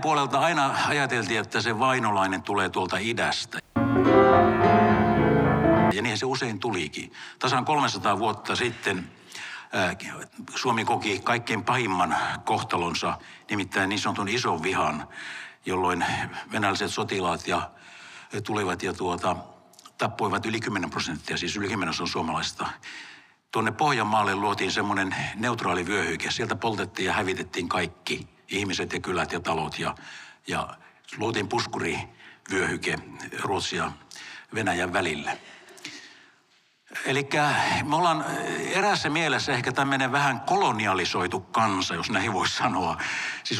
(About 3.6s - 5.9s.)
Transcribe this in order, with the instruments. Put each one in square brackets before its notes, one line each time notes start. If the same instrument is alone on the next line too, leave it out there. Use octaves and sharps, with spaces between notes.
[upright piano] A#2 [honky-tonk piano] C#4
[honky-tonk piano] F#4
[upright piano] G3 C4 E4
[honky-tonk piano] G4
[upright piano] A1 [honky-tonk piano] F4
[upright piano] A2 F3 G#3
D2
C#3 E3 A3
A1
[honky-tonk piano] E4
[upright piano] A2 F3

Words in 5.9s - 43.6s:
ja niin se usein tulikin. Tasan 300 vuotta sitten Suomi koki kaikkein pahimman kohtalonsa, nimittäin niin sanotun ison vihan, jolloin venäläiset sotilaat ja tulivat ja tuota, tappoivat yli 10 prosenttia, siis yli 10 on suomalaisista tuonne Pohjanmaalle luotiin semmoinen neutraali vyöhyke. Sieltä poltettiin ja hävitettiin kaikki ihmiset ja kylät ja talot ja, ja luotiin puskurivyöhyke Ruotsia Venäjän välille. Eli me ollaan erässä mielessä ehkä tämmöinen vähän kolonialisoitu kansa, jos näin voisi sanoa. Siis